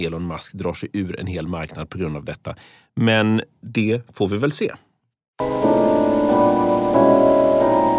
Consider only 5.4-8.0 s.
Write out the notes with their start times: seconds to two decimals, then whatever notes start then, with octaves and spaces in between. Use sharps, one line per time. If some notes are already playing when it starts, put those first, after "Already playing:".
Already playing: C3 D#3 G#3 B4
5.62 A2 F3 A#3 D4
6.28 A#2 G3 B3
6.93 B2 G#3 C#4 E4
7.60 A#2 G3 C4 D#4 A#4